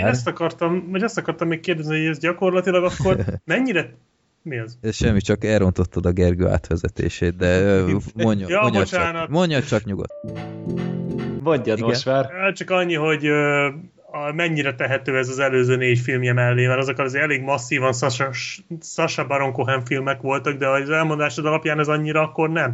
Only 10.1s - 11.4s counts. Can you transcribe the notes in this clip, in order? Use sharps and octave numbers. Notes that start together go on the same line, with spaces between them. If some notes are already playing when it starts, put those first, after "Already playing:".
Already playing: D5
A2 E3 A3
F2 C3 F3 A3
E2 C3 F3 A3